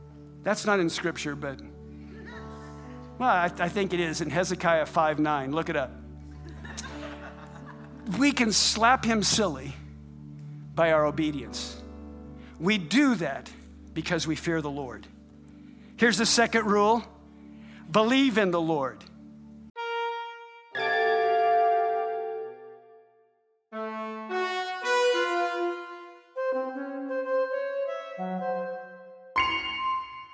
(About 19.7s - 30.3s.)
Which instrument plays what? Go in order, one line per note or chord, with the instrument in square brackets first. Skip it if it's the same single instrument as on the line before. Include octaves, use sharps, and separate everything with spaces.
[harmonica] A#4
[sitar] B2 A4 [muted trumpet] G4 [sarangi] F5 [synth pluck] G#6 A6 D7
[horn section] A3
F#4
B4
F4
[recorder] C5
C4
C#4
C5
C5
C#5
E5
F#3
C5
[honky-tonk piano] C6 C#7 F7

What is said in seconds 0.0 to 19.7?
That's not in scripture, but well, I, I think it is in Hezekiah 5 9. Look it up. We can slap him silly by our obedience. We do that because we fear the Lord. Here's the second rule believe in the Lord.